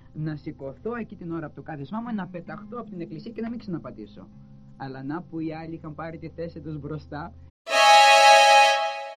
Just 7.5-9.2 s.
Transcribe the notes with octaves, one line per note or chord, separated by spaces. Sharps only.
C#5 D#5 E5 G#5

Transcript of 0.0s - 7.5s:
να σηκωθώ εκεί την ώρα από το κάθισμά μου να πεταχτώ από την εκκλησία και να μην ξαναπατήσω. Αλλά να που οι άλλοι είχαν πάρει τη θέση τους μπροστά